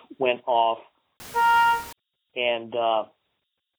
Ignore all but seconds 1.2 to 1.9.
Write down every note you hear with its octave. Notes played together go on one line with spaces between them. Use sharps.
A#4